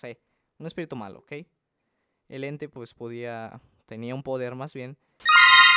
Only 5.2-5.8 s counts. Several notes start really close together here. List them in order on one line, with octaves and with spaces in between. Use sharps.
A#6 D#6 F6 C6 B6